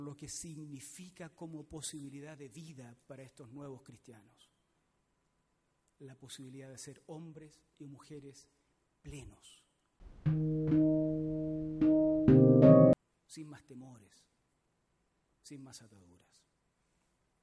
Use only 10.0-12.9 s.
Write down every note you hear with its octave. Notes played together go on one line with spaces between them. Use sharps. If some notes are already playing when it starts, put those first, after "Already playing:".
D#3
D#3 D#4
D#4
B2 D3 A#3 C4 G4
D#3 E3 F#3 C4 C#5 D#5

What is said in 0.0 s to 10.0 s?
lo que significa como posibilidad de vida para estos nuevos cristianos. La posibilidad de ser hombres y mujeres plenos,